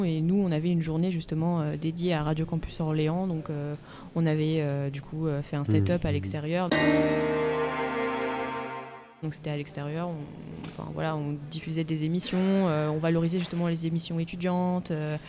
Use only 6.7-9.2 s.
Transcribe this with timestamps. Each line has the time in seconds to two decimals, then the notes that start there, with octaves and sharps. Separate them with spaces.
6.71 D#2 C3 A#3 D4 D#4 B6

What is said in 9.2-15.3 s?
Donc c'était à l'extérieur. On, enfin voilà on diffusait des émissions on valorisait justement les émissions étudiantes.